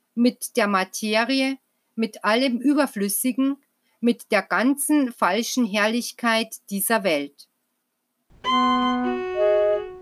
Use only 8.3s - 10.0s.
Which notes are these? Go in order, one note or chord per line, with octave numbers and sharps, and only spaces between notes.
B3 C6
F#4
G#4 D#5